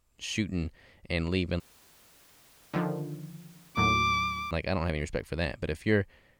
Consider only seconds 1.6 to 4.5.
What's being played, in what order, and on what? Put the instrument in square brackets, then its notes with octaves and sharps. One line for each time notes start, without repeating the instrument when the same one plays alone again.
[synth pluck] D3 D#3 F3
[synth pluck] D#2 A2 F#3 [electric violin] D6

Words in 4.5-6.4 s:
Like I don't have any respect for that. But if you're